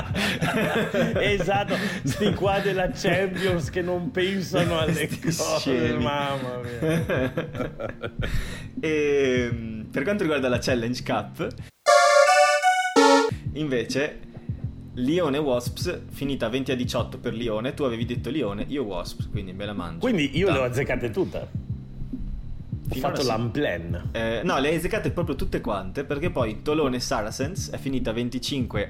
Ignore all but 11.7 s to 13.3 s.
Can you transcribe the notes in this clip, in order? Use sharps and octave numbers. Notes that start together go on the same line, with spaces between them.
C#5 D5 F5
D5 F#5 E7
F#5
C#4 A4 A#4